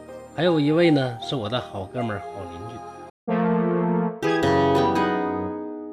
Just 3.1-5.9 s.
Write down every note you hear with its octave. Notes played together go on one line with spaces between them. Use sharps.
F3 A3 A#3
E3 G4 G#4 D#6 G#6
F#2 C#3 C#6
G3 B3 G5
D#4 G#4 F#5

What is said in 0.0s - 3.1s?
还有一位呢是我的好哥们儿、好邻居。